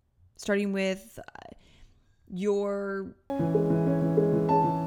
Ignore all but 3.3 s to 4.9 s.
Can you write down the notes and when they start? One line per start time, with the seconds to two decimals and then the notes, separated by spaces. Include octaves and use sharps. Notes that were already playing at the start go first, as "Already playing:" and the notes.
Already playing: C#4 G#5
3.39 E3
3.54 G#3
3.70 E3
3.86 C#4
4.01 E3
4.17 G#3
4.33 E3
4.49 C#4 A5
4.64 E3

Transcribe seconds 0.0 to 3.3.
starting with uh, your